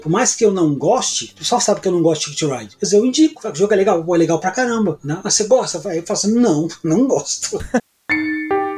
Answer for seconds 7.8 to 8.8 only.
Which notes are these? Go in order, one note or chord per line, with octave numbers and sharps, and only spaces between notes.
D#4 A6 C7 C#7
G4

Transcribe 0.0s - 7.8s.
Por mais que eu não goste, o pessoal sabe que eu não gosto de Ticket Ride. Dizer, eu indico, o jogo é legal, é legal pra caramba. Né? Mas você gosta? Aí eu falo assim, não, não gosto.